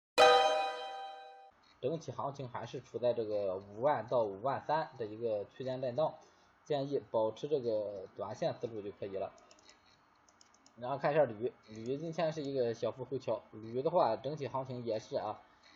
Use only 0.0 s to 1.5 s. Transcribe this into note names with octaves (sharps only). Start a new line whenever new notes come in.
B4 D#5 G5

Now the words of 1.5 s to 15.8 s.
整体行情还是处在这个五万到五万三的一个区间震荡，建议保持这个短线思路就可以了。然后看一下铝，铝今天是一个小幅回调，铝的话整体行情也是啊，